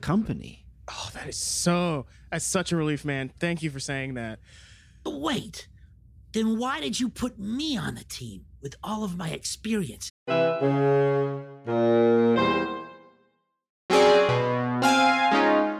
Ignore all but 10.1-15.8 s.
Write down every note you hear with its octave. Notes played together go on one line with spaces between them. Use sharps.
C3 E3 B4 E5
C#3
A#2
E2 G3 C5
F#3 C4 C#4 G#4 D5
B2
C4 F5 G#5
G#3 C#4 D#4 F4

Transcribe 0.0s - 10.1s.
company. Oh, that is so. That's such a relief, man. Thank you for saying that. But wait, then why did you put me on the team with all of my experience